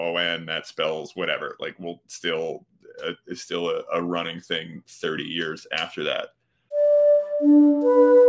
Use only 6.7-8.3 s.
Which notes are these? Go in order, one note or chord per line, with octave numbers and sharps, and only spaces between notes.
D5
D4
B4